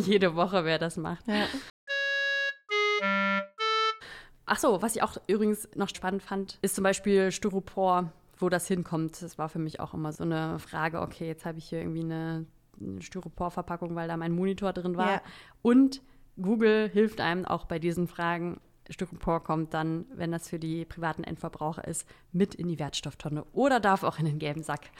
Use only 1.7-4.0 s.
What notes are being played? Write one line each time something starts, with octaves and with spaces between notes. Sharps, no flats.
C#5
G#4
G3
A4